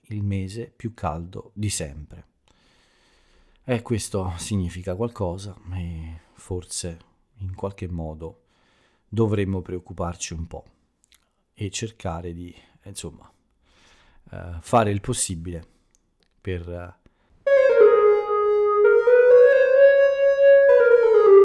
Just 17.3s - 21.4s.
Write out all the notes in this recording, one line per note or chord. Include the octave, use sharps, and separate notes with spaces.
C#5
C5
A#4
G#4
A#4
B4
C#5
C5
C#5
B4
A#4
A#4
A4
G#4
G4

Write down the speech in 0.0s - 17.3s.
il mese più caldo di sempre. E questo significa qualcosa e forse in qualche modo dovremmo preoccuparci un po' e cercare di, insomma, uh, fare il possibile per